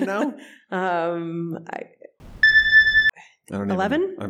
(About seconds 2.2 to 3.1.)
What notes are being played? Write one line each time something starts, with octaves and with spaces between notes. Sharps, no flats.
A6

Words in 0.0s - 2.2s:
now? Um, I,